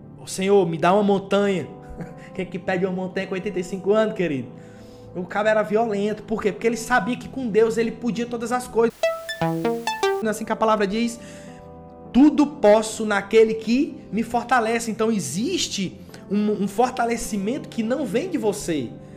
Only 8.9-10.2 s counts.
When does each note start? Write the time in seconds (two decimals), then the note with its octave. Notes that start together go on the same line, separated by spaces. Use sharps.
9.03 E5
9.29 A6
9.41 E3
9.65 A#3
9.87 A5
10.03 G4